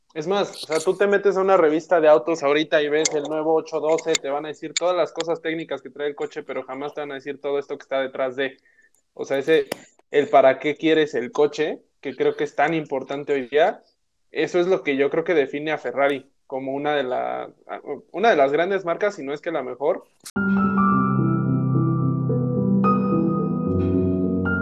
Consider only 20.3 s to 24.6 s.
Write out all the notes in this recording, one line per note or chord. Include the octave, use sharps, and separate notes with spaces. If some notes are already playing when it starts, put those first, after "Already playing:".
G3 F6
E6
G3
D6
C3
E3
C3
E3
C3
B3
G3
B3 D#6
E3
B3
F#2
F#2
A#3
F6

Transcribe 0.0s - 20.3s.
Es más, o sea, tú te metes a una revista de autos ahorita y ves el nuevo 812, te van a decir todas las cosas técnicas que trae el coche, pero jamás te van a decir todo esto que está detrás de. O sea, ese, el para qué quieres el coche, que creo que es tan importante hoy día, eso es lo que yo creo que define a Ferrari como una de, la, una de las grandes marcas, si no es que la mejor,